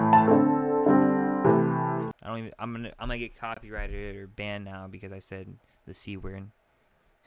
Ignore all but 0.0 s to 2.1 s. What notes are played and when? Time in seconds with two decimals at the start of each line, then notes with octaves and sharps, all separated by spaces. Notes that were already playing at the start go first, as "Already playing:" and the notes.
Already playing: A2 E3 A3
0.13 A5
0.27 D3 C4 A4
0.86 D3 G3 C4
1.44 C3 E3 A3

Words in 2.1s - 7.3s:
I don't even. I'm gonna. I'm gonna get copyrighted or banned now because I said the c word.